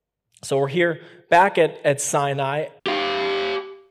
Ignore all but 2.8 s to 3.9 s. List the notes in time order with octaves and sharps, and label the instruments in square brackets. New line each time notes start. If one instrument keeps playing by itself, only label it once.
[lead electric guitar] G4 F5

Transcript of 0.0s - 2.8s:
So we're here back at, at Sinai.